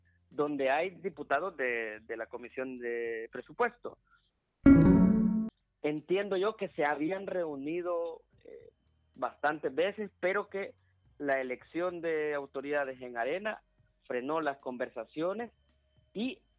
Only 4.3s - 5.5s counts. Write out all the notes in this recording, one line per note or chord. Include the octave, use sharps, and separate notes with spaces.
C#4
E3
F#3
A3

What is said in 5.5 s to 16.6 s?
Entiendo yo que se habían reunido bastantes veces, pero que la elección de autoridades en Arena frenó las conversaciones y